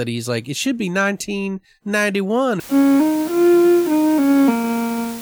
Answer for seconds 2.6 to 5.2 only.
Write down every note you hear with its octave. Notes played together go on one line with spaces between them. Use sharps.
C#4
D#4
F4
D#4
C#4
A#3